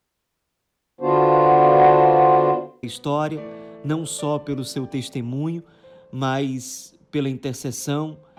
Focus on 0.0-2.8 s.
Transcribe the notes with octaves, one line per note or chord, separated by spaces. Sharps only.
D3 B3 D4 F4 F#4 C5